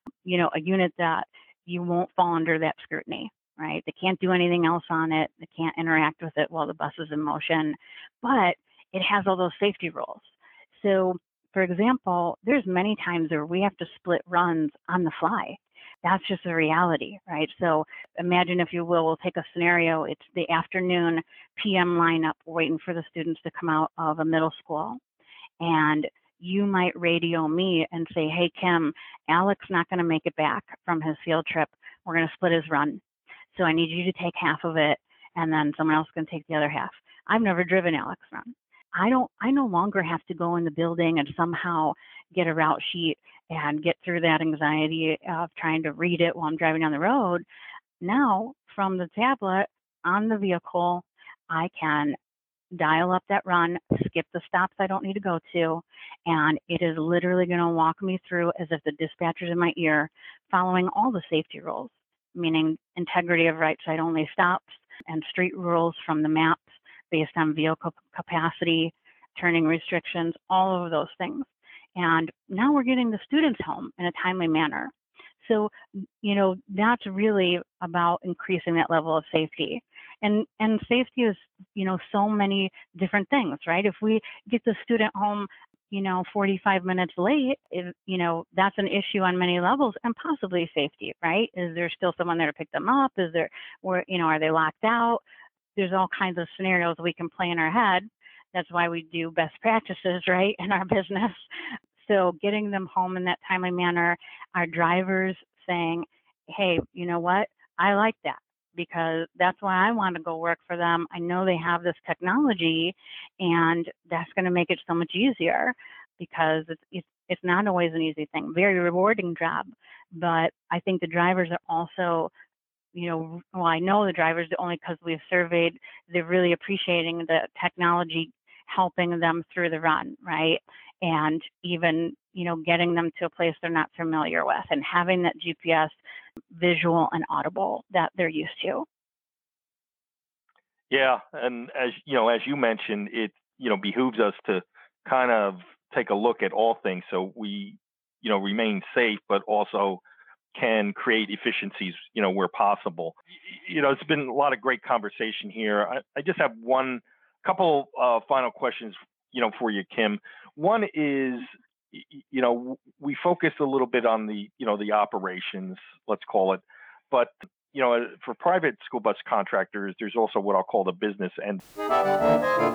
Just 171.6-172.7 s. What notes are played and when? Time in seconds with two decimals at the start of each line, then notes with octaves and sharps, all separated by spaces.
171.78 D#4 G#4
171.90 B3 E4 G4 A4 D5 E5
172.04 D3 G3 D5 F#5
172.20 D#2 D3 E3 A#3 D4 E5
172.42 C5 D#5 G#5
172.58 A#2 D3 A3 E4 F4 F5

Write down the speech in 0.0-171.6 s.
you know, a unit that you won't fall under that scrutiny, right? They can't do anything else on it. They can't interact with it while the bus is in motion, but it has all those safety rules. So for example, there's many times where we have to split runs on the fly. That's just a reality, right? So imagine, if you will, we'll take a scenario. It's the afternoon PM lineup waiting for the students to come out of a middle school. And you might radio me and say, hey, Kim, Alec's not going to make it back from his field trip. We're going to split his run. So I need you to take half of it and then someone else can take the other half. I've never driven Alex Run. I don't I no longer have to go in the building and somehow get a route sheet and get through that anxiety of trying to read it while I'm driving down the road. Now, from the tablet on the vehicle, I can dial up that run, skip the stops I don't need to go to, and it is literally going to walk me through as if the dispatcher's in my ear, following all the safety rules, meaning integrity of right side only stops and street rules from the maps based on vehicle capacity, turning restrictions, all of those things. And now we're getting the students home in a timely manner. So, you know, that's really about increasing that level of safety. And and safety is, you know, so many different things, right? If we get the student home, you know, 45 minutes late, you know, that's an issue on many levels and possibly safety, right? Is there still someone there to pick them up? Is there, or, you know, are they locked out? There's all kinds of scenarios we can play in our head. That's why we do best practices, right, in our business. So getting them home in that timely manner, our drivers saying, hey, you know what? I like that because that's why I want to go work for them. I know they have this technology and that's going to make it so much easier because it's, it's, it's not always an easy thing. Very rewarding job, but I think the drivers are also you know, well, I know the drivers only because we've surveyed, they're really appreciating the technology helping them through the run, right? And even, you know, getting them to a place they're not familiar with and having that GPS visual and audible that they're used to. Yeah, and as you know, as you mentioned, it you know behooves us to kind of take a look at all things so we you know remain safe, but also can create efficiencies you know where possible. You know, it's been a lot of great conversation here. I, I just have one couple uh, final questions, you know, for you, Kim. One is, you know, we focused a little bit on the, you know, the operations, let's call it, but you know, for private school bus contractors, there's also what I'll call the business end